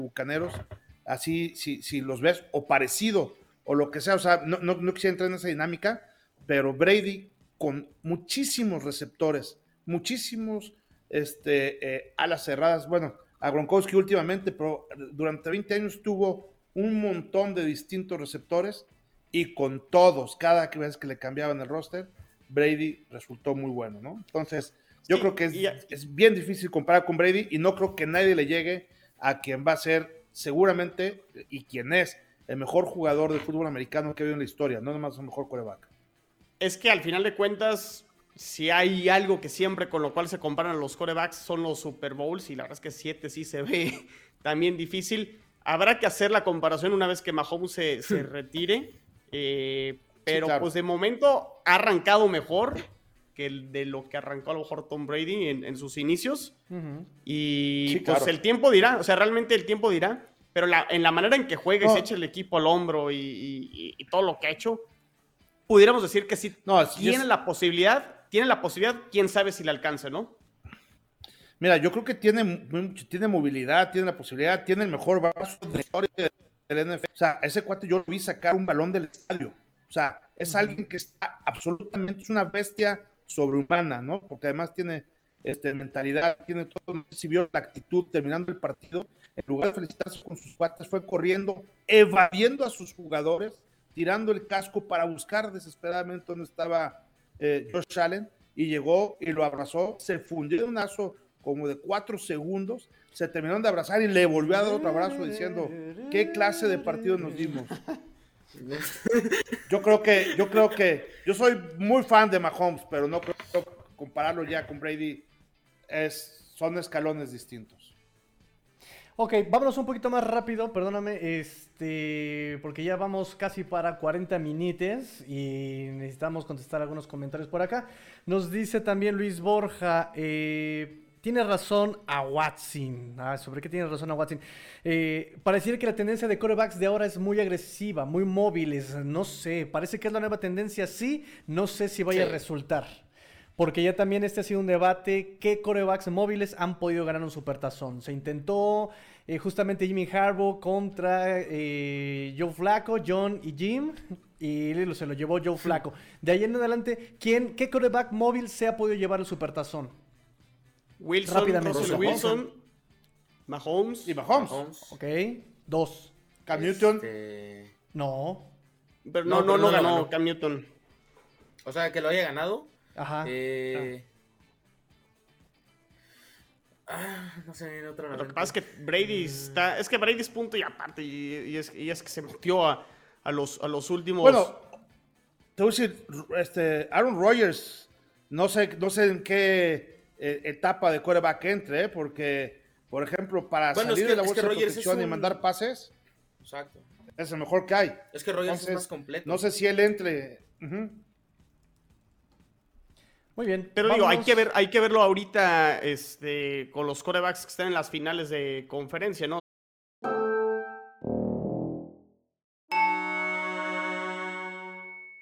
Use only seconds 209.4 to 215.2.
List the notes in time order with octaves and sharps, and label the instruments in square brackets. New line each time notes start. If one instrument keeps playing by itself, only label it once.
[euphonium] A3 [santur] G5 E6
[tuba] D#1
E1
[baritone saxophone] F#3 [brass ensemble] D#4 [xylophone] A5 [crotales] C#7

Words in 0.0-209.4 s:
Bucaneros, así si, si los ves, o parecido, o lo que sea, o sea, no, no, no quisiera entrar en esa dinámica, pero Brady con muchísimos receptores, muchísimos este, eh, alas cerradas, bueno, a Gronkowski últimamente, pero durante 20 años tuvo un montón de distintos receptores y con todos, cada vez que le cambiaban el roster, Brady resultó muy bueno, ¿no? Entonces, yo sí, creo que es, es, bien difícil comparar con Brady y no creo que nadie le llegue a quien va a ser seguramente, y quien es el mejor jugador de fútbol americano que ha habido en la historia, no nomás el mejor coreback. Es que al final de cuentas, si hay algo que siempre con lo cual se comparan los corebacks son los Super Bowls, y la verdad es que 7 sí se ve también difícil. Habrá que hacer la comparación una vez que Mahomes se, se retire, eh, pero claro. pues de momento ha arrancado mejor que de lo que arrancó a lo mejor Tom Brady en, en sus inicios. Ujú. Y Sí, pues claro. el tiempo dirá, o sea, realmente el tiempo dirá, pero la- en la manera en que juega y se echa el equipo al hombro y, y- y- todo lo que ha hecho, pudiéramos decir que sí No, tiene es- la posibilidad, tiene la posibilidad, quién sabe si le alcance, ¿no? Mira, yo creo que tiene, tiene movilidad, tiene la posibilidad, tiene el mejor brazo de la historia del NFL. O sea, ese cuate yo lo vi sacar un balón del estadio. O sea, es alguien que está absolutamente, es una bestia sobrehumana, ¿no? Porque además tiene este, mentalidad, tiene todo. Si vio la actitud terminando el partido. En lugar de felicitarse con sus cuates, fue corriendo, evadiendo a sus jugadores, tirando el casco para buscar desesperadamente dónde estaba eh, Josh Allen y llegó y lo abrazó, se fundió un lazo como de cuatro segundos, se terminaron de abrazar y le volvió a dar otro abrazo diciendo, ¿qué clase de partido nos dimos? Yo creo que, yo creo que, yo soy muy fan de Mahomes, pero no creo que compararlo ya con Brady es, son escalones distintos. Ok, vámonos un poquito más rápido, perdóname, este, porque ya vamos casi para 40 minutos y necesitamos contestar algunos comentarios por acá. Nos dice también Luis Borja, eh, tiene razón a Watson. Ah, ¿Sobre qué tiene razón a Watson? Eh, pareciera que la tendencia de corebacks de ahora es muy agresiva, muy móviles, no sé, parece que es la nueva tendencia, sí, no sé si vaya Sí. a resultar. Porque ya también este ha sido un debate, ¿qué corebacks móviles han podido ganar un supertazón? Se intentó eh, justamente Jimmy Harbaugh contra eh, Joe Flacco, John y Jim, y se lo llevó Joe Flacco. De ahí en adelante, ¿quién, ¿qué coreback móvil se ha podido llevar el supertazón? Wilson, Rápidamente. Russell Wilson, Mahomes, Y Mahomes, Mahomes. ¿Ok? Dos. Cam Newton, Este, No. pero no, No, no, no no ganó ganó. Cam Newton. O sea, que lo haya ganado. Ajá. Eh, ah, no sé, viene otro. Lo que pasa es que Brady está, es que Brady es punto y aparte, y, y es, y es que se metió a, a los, a los últimos... Bueno, te voy a decir, este, Aaron Rodgers, no sé, no sé en qué eh, etapa de quarterback entre, ¿eh? porque, por ejemplo, para Bueno, es salir que- de la es que bolsa de Rodgers es protección y mandar pases, Exacto. es el mejor que hay. Es que Rogers Entonces, es más completo. No sé si él entre. Muy bien. Pero digo, hay que, ver, hay que verlo ahorita este, con los corebacks que están en las finales de conferencia, ¿no?